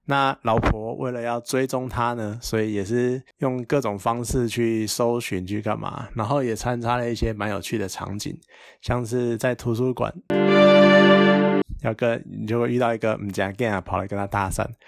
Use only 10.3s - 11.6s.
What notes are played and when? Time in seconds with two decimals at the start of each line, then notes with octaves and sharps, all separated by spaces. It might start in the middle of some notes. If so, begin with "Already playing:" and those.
Already playing: D3 G3 D4 F4
10.49 D5